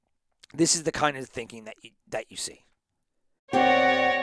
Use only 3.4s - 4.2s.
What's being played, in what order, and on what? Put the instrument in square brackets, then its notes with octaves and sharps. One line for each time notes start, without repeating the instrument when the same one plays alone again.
[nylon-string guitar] D#2 C4 G4 [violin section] C#5 D5 A#6 [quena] F#5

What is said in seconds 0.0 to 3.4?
this is the kind of thinking that you, that you see.